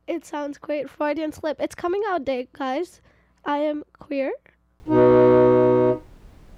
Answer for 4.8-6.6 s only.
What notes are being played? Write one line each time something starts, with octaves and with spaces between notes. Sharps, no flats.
B2 D#4